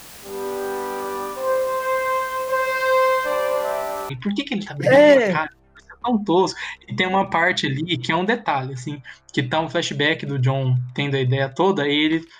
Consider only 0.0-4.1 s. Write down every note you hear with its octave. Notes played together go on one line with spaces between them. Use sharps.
G3 B3 D4 G4
D5
C5
C5
G3 D4 G4 D5
E5